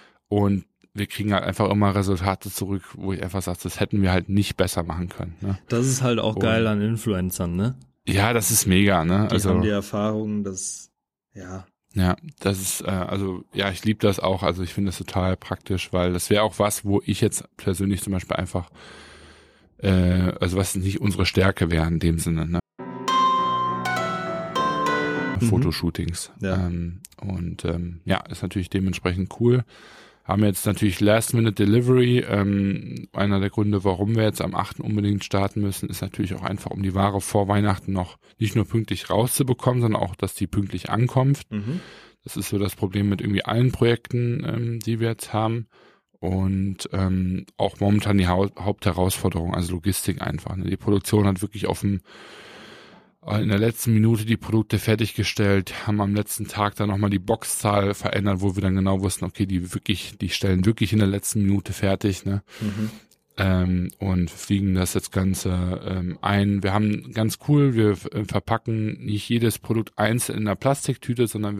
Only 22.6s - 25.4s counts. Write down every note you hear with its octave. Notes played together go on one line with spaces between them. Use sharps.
C3 F#3 B3
C3 F#3 B3 C5
B1 B2 F#3
B1 B2 F#3
F#5
A1 A2 F#3 E5
A1 A2 F#3
E1 D2 D3 F#3 A3 C5
E1 D2 D3 F#3 A3 B4
C3 F#3 C4 G4